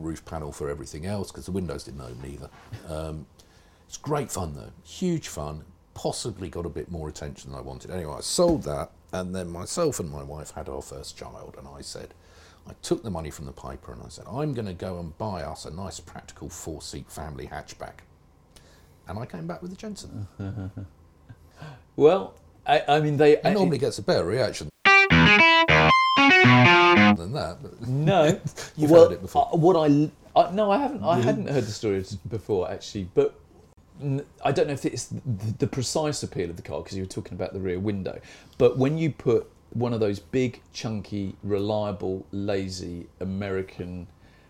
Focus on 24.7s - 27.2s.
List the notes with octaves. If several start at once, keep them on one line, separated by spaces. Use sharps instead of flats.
G4
E2
G#3
E4
D#2
C6
C#4
F#4
B2
F3
G#2